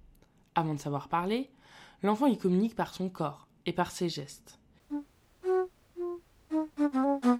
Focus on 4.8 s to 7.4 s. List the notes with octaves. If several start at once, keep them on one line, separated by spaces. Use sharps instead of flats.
D4
F#4
F4
D#4
D4
C4
C#4
B3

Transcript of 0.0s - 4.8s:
Avant de savoir parler, L'enfant y communique par son corps et par ses gestes.